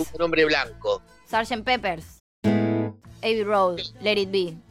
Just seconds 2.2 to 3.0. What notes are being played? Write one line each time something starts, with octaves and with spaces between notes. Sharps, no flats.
A2 G#3 B3 E4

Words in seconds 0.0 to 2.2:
Un nombre blanco. Sgt. Peppers,